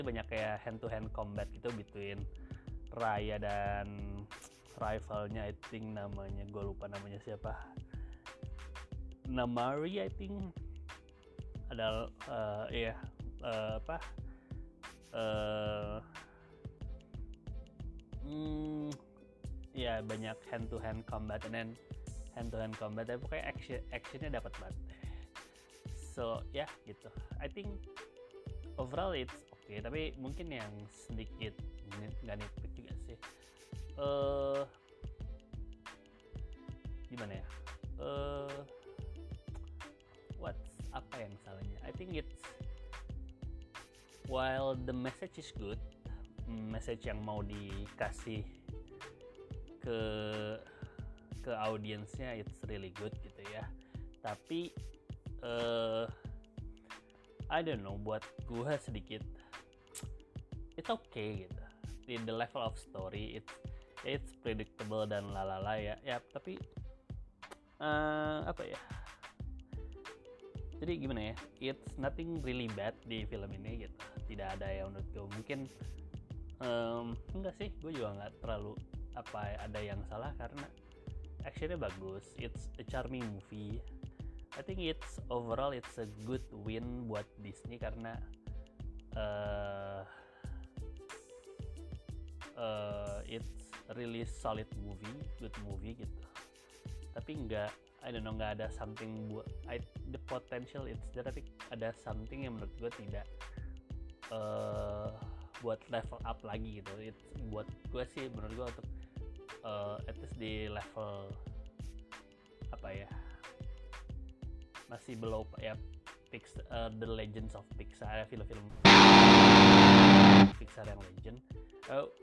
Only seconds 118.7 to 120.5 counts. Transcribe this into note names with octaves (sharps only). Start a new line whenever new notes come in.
G2 A#2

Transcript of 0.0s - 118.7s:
banyak kayak hand to hand combat gitu between Raya dan rivalnya I think namanya gue lupa namanya siapa. Namari I think. Ada uh, ya uh, apa uh, ya banyak hand to hand combat and then hand to hand combat tapi pokoknya action actionnya dapat banget so ya yeah, gitu. I think overall it's okay tapi mungkin yang sedikit nggak nitpick juga sih. Uh, gimana ya? Uh, what's apa yang salahnya? I think it's while the message is good message yang mau dikasih ke ke audiensnya it's really good gitu ya. Tapi uh, I don't know buat gue sedikit it's okay gitu. Di the level of story it's it's predictable dan lalala ya. Ya tapi uh, apa ya? Jadi gimana ya? It's nothing really bad di film ini gitu tidak ada menurut gue mungkin um, enggak sih gue juga nggak terlalu apa ada yang salah karena actionnya bagus it's a charming movie. I think it's overall it's a good win buat Disney karena uh, uh, it's really solid movie good movie gitu. Tapi nggak I don't know nggak ada something buat the potential it's there tapi ada something yang menurut gue tidak uh, buat level up lagi gitu. It's, buat gue sih menurut gue untuk uh, at least di level apa ya masih below ya Pixar, uh, The Legends of Pixar film-film